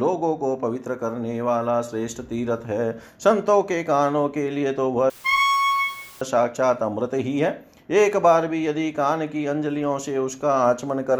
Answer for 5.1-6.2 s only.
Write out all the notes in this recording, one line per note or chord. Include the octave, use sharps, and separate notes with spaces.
C#6